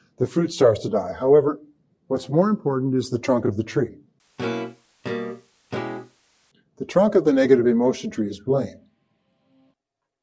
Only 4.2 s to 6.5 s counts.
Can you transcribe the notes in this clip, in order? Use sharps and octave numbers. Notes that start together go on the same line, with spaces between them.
B2 F#3 A#3 C#4 E4
B2 G3 A#3
B2 G#3 C#4 E4 G4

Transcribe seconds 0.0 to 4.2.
The fruit starts to die. However, what's more important is the trunk of the tree.